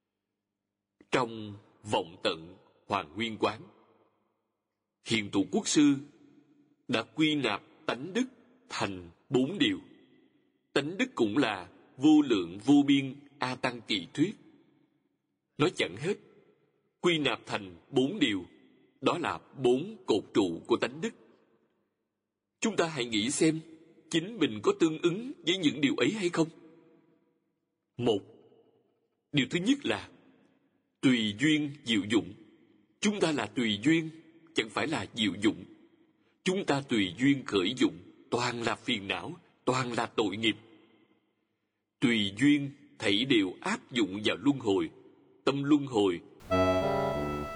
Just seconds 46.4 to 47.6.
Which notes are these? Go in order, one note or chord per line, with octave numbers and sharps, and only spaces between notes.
F#2 E5
C#3 G3
D2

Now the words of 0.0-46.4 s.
Trong vọng tận hoàng nguyên quán hiền tụ quốc sư đã quy nạp tánh đức thành bốn điều. Tánh đức cũng là vô lượng vô biên a tăng kỳ thuyết. Nói chẳng hết, quy nạp thành bốn điều, đó là bốn cột trụ của tánh đức. Chúng ta hãy nghĩ xem, chính mình có tương ứng với những điều ấy hay không? Một, điều thứ nhất là tùy duyên diệu dụng. Chúng ta là tùy duyên chẳng phải là diệu dụng. Chúng ta tùy duyên khởi dụng, toàn là phiền não, toàn là tội nghiệp. Tùy duyên, thảy đều áp dụng vào luân hồi. Tâm luân hồi,